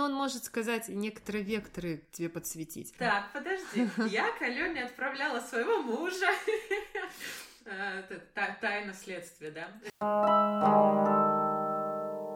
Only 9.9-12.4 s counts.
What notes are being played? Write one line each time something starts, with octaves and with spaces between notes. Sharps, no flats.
G#3
E5 B5
D#3 G3 G#3
A4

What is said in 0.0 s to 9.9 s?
он может сказать некоторые векторы тебе подсветить. Так, подожди. Я к Алене отправляла своего мужа тайна следствия, да?